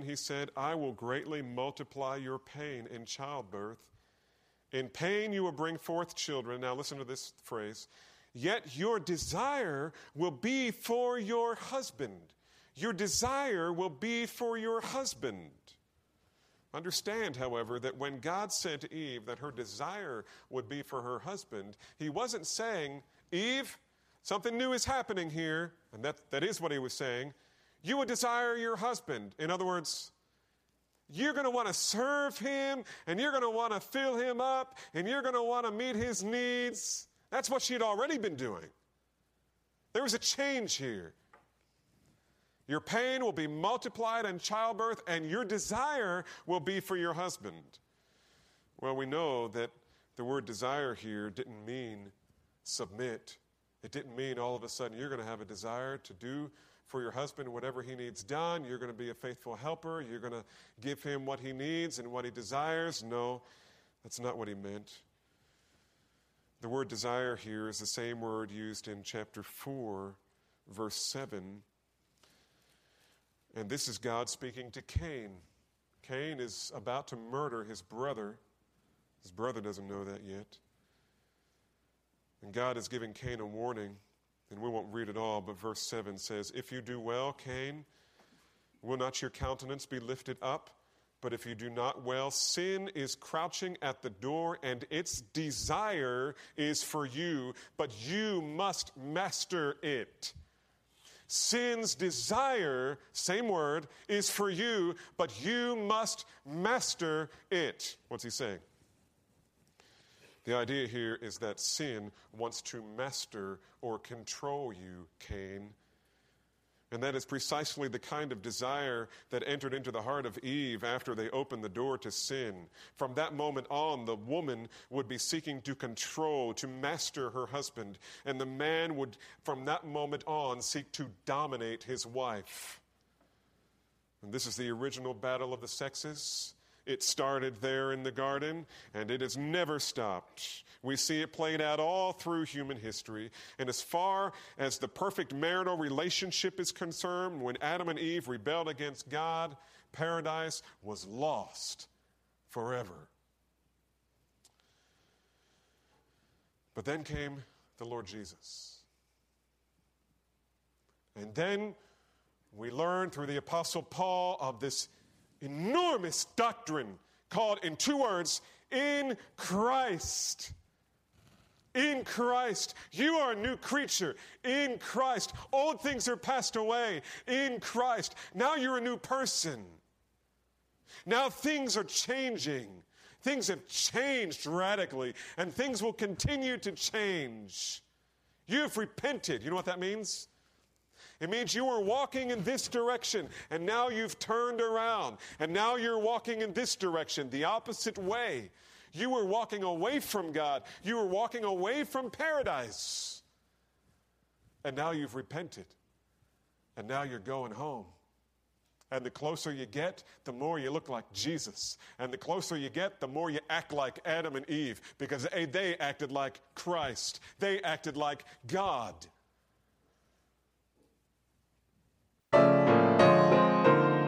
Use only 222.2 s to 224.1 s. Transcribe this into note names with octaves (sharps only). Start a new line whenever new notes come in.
C#3 F3 A3 C#4 D5 E5
A2 F3 A#3 C#4
D3 F3 G#3 C#5 D#5
F3 G#3 C4
D3 F3 A#3 D#4 A#4 C5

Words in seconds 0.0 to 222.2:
he said, I will greatly multiply your pain in childbirth. In pain you will bring forth children. Now listen to this phrase. Yet your desire will be for your husband. Your desire will be for your husband. Understand, however, that when God sent Eve that her desire would be for her husband, he wasn't saying, Eve, something new is happening here. And that, that is what he was saying. You would desire your husband. In other words, you're going to want to serve him and you're going to want to fill him up and you're going to want to meet his needs. That's what she'd already been doing. There was a change here. Your pain will be multiplied in childbirth, and your desire will be for your husband. Well, we know that the word desire here didn't mean submit. It didn't mean all of a sudden you're going to have a desire to do for your husband whatever he needs done. You're going to be a faithful helper. You're going to give him what he needs and what he desires. No, that's not what he meant. The word desire here is the same word used in chapter 4, verse 7 and this is God speaking to Cain. Cain is about to murder his brother. His brother doesn't know that yet. And God is giving Cain a warning, and we won't read it all, but verse 7 says, If you do well, Cain, will not your countenance be lifted up? But if you do not well, sin is crouching at the door, and its desire is for you, but you must master it. Sin's desire, same word, is for you, but you must master it. What's he saying? The idea here is that sin wants to master or control you, Cain. And that is precisely the kind of desire that entered into the heart of Eve after they opened the door to sin. From that moment on, the woman would be seeking to control, to master her husband, and the man would, from that moment on, seek to dominate his wife. And this is the original battle of the sexes. It started there in the garden, and it has never stopped. We see it played out all through human history. And as far as the perfect marital relationship is concerned, when Adam and Eve rebelled against God, paradise was lost forever. But then came the Lord Jesus. And then we learn through the Apostle Paul of this enormous doctrine called, in two words, in Christ. In Christ. You are a new creature. In Christ. Old things are passed away. In Christ. Now you're a new person. Now things are changing. Things have changed radically, and things will continue to change. You have repented. You know what that means? It means you were walking in this direction and now you've turned around and now you're walking in this direction, the opposite way. You were walking away from God, you were walking away from paradise. And now you've repented and now you're going home And the closer you get, the more you look like Jesus. And the closer you get, the more you act like Adam and Eve because they acted like Christ. They acted like God.